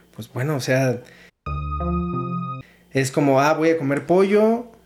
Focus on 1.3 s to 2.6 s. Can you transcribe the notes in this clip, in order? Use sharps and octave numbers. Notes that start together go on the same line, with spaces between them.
D2 D#6
F3
C3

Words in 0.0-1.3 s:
pues bueno, o sea,